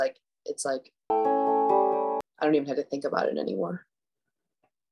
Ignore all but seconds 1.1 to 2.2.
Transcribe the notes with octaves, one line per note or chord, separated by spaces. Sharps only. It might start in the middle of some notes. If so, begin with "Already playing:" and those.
Already playing: A3 E4 G5
C#4
A3
G3
G3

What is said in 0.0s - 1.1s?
like it's like